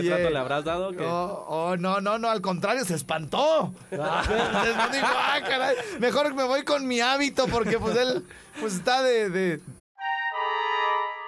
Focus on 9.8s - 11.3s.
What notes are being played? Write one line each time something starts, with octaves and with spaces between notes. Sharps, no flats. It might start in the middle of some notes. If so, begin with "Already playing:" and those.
G5 A#5
G#4 A4 D#5 A#5 B5 D6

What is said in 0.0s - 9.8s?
¿qué trato le habrás dado? Que- Oh, oh, no, no, no, al contrario, se espantó. Se espantó, dijo, "Ah, caray, mejor me voy con mi hábito porque pues él pues está de, de